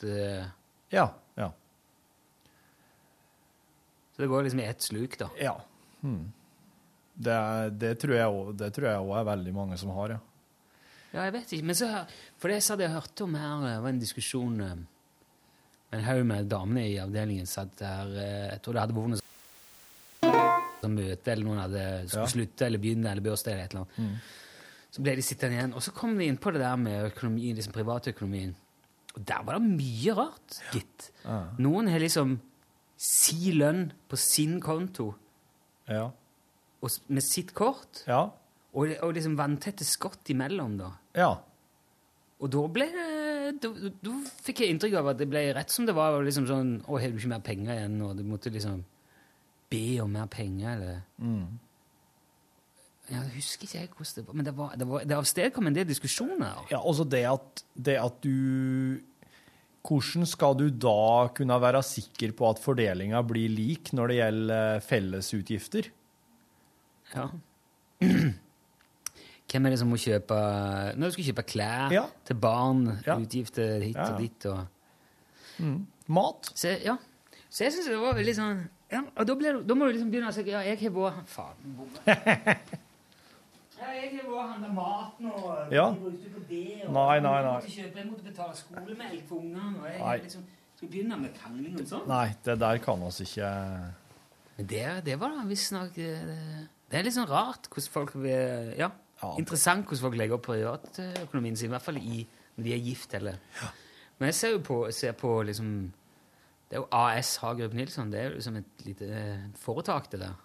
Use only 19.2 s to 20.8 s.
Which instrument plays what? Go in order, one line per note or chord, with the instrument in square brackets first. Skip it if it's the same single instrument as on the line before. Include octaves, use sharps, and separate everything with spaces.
[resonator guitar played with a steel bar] E4
B3
A#4
F4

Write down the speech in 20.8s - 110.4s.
sånn møte, eller noen hadde skulle Ja. slutte eller begynne, eller bursdag eller et eller annet. Så ble de sittende igjen, og så kom de inn på det der med økonomien, liksom privatøkonomien. Og der var det mye rart, gitt. Noen har liksom si lønn på sin konto Ja. og med sitt kort, Ja. og, og liksom vanntette skott imellom, da. ja. Og da ble da, da fikk jeg inntrykk av at det ble rett som det var. liksom sånn, Å, har du ikke mer penger igjen? Og du måtte liksom be om mer penger, eller mm. Jeg husker ikke jeg hvordan det var, men det, var, det, var, det avstedkom en del diskusjoner. Ja, altså det at, det at du Hvordan skal du da kunne være sikker på at fordelinga blir lik når det gjelder fellesutgifter? Ja. Hvem er det som må kjøpe Når du skal kjøpe klær Ja. til barn, Ja. utgifter hit Ja, ja. og dit og Mat? Så, ja. Så jeg syns det var veldig sånn ja, Og da, blir, da må du liksom begynne å si Ja, jeg har vært Faen. Ja, jeg har vært og handla mat nå. og Ja. brukte på det, og Nei, nei, Jeg nei. måtte, kjøpe, jeg måtte betale skolemelk for ungene. Og jeg Nei. liksom skal begynne med krangling og sånn. Nei, det der kan oss ikke Men det, det var da visstnok det, det er litt sånn rart hvordan folk vil Ja, Ja. interessant hvordan folk legger opp privatøkonomien sin, i hvert fall i, når de er gift, eller Men jeg ser jo på, ser på liksom Det er jo AS Hagerup Nilsson. Det er jo liksom et lite eh, foretak, det der.